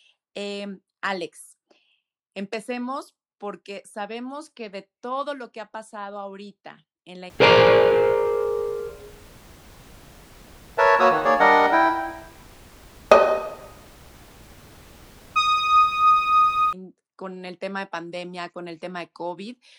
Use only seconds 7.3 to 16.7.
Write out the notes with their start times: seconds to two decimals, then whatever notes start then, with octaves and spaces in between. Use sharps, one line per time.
7.40 G#4 A#4 C5 D5 A5 A#5
10.78 A#4 B4 C#5 E5 A5
11.00 A#3 F#4 B4 C#5 D#6 E6
11.11 D#3
11.25 A#3 G#4 C#5 D5
11.40 G3 D4 A#4 D#5 F#5
11.72 E4 G5
13.11 D#5
15.36 D#6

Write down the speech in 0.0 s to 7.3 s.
Eh, Alex, empecemos porque sabemos que de todo lo que ha pasado ahorita